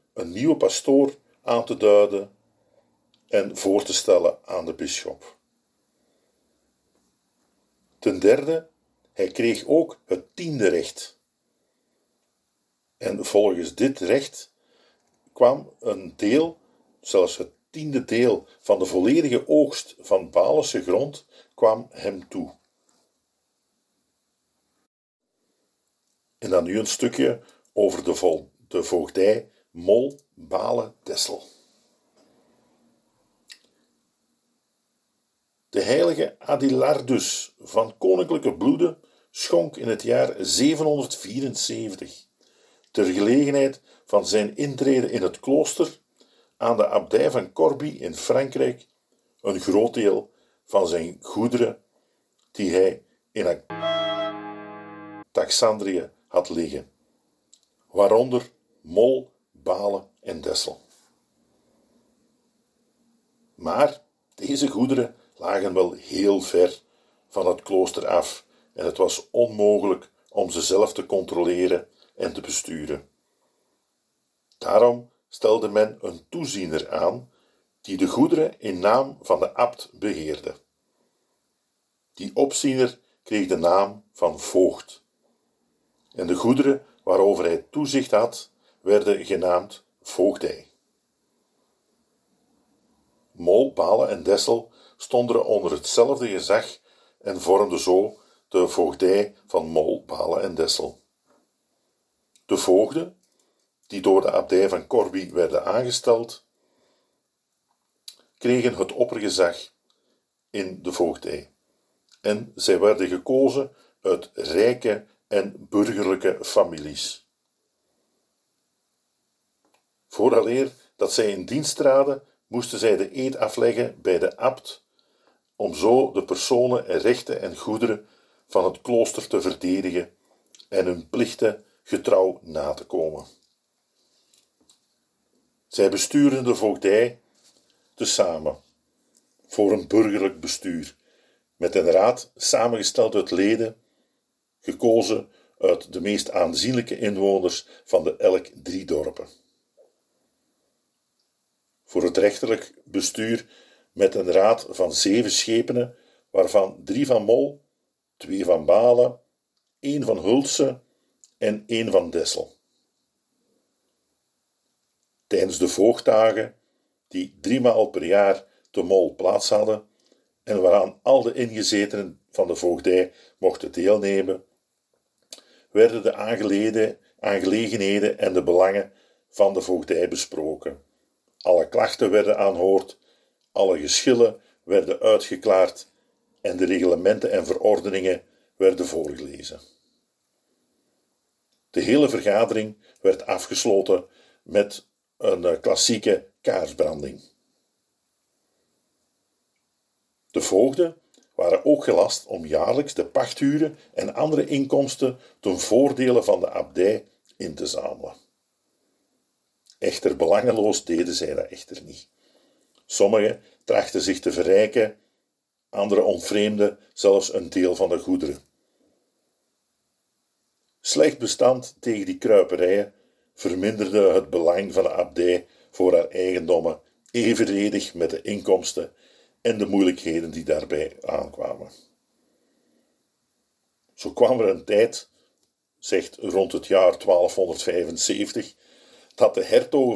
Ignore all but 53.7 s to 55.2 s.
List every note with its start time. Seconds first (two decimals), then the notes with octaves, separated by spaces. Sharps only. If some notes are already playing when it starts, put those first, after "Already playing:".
Already playing: G#2 E3 G#3
53.82 E5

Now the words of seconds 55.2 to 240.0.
Taxandrië had liggen, waaronder Mol, Balen en Dessel. Maar deze goederen lagen wel heel ver van het klooster af en het was onmogelijk om ze zelf te controleren en te besturen. Daarom stelde men een toeziener aan die de goederen in naam van de abt beheerde. Die opziener kreeg de naam van voogd. En de goederen waarover hij toezicht had, werden genaamd voogdij. Mol, Balen en Dessel stonden onder hetzelfde gezag en vormden zo de voogdij van Mol, Balen en Dessel. De voogden, die door de abdij van Corby werden aangesteld, kregen het oppergezag in de voogdij. En zij werden gekozen uit rijke en burgerlijke families. Vooraleer dat zij in dienst traden, moesten zij de eed afleggen bij de abt, om zo de personen en rechten en goederen van het klooster te verdedigen en hun plichten getrouw na te komen. Zij bestuurden de voogdij tezamen voor een burgerlijk bestuur, met een raad samengesteld uit leden, gekozen uit de meest aanzienlijke inwoners van de elk drie dorpen. Voor het rechterlijk bestuur met een raad van zeven schepenen, waarvan drie van Mol, twee van Balen, één van Hulse en één van Dessel. Tijdens de voogdagen, die driemaal per jaar te Mol plaats hadden en waaraan al de ingezetenen van de voogdij mochten deelnemen, werden de aangelegenheden en de belangen van de voogdij besproken. Alle klachten werden aanhoord, alle geschillen werden uitgeklaard en de reglementen en verordeningen werden voorgelezen. De hele vergadering werd afgesloten met een eh, klassieke kaarsbranding. De voogden waren ook gelast om jaarlijks de pachthuren en andere inkomsten ten voordele van de abdij in te zamelen. Echter belangeloos deden zij dat echter niet. Sommigen trachten zich te verrijken, anderen ontvreemden zelfs een deel van de goederen. Slecht bestand tegen die kruiperijen verminderde het belang van de abdij voor haar eigendommen evenredig met de inkomsten en de moeilijkheden die daarbij aankwamen. Zo kwam er een tijd, zegt rond het jaar 1275, dat de hertogen